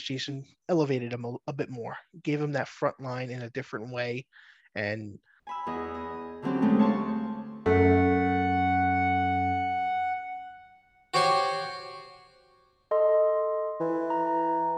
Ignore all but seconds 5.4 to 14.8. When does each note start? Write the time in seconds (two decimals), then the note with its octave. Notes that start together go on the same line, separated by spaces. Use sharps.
5.47 G#5 B5 E6
5.67 E2 G#4 D#5
5.94 D#5
6.42 D3 E3 F#3 C4 C#4 G4
6.62 D2 G#3 A3 G4
6.79 C#5 F5 A5 C6 C#6
7.66 F#2 A3 F#5
11.14 F#4 G4 C5 C#5 C6 C#6
12.91 A4 D#5 C6
13.80 E3
14.10 A#5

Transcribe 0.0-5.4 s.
Jason elevated him a, a bit more, gave him that front line in a different way, and